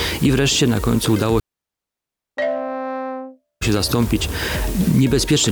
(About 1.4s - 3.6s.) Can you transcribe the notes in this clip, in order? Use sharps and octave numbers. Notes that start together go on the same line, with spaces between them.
C4 D5 E5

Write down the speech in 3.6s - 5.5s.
się zastąpić niebezpieczny